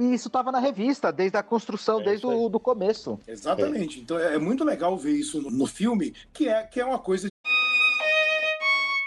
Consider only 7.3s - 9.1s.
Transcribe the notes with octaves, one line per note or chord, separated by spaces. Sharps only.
D#6
D#5
C#6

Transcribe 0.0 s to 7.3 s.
e isso tava na revista, desde a construção, É desde o do começo. Exatamente. Então é, é muito legal ver isso no, no filme, que é, que é uma coisa